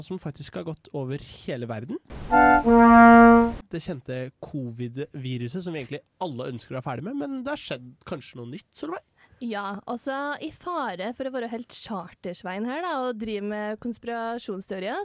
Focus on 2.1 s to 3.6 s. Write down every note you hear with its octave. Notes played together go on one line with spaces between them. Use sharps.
B3 D4 F5 F#5 A5
A#3